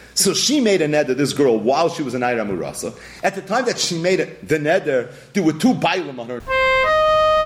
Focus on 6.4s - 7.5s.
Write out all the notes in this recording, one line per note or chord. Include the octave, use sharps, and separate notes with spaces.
C5
D#5